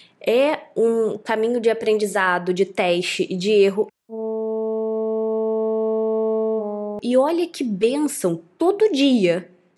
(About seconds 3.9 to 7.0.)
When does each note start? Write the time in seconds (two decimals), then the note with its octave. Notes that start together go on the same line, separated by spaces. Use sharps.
4.11 A3
6.60 G#3